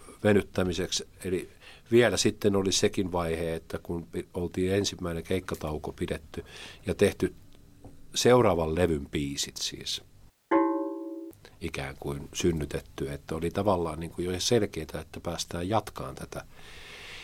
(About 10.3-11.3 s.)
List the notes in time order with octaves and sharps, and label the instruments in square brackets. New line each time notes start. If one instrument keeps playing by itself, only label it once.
[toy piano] D#4 E4 F#4 G4 C#5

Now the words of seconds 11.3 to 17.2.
ikään kuin synnytetty, että oli tavallaan niin kuin jo selkeää, että päästään jatkaan tätä.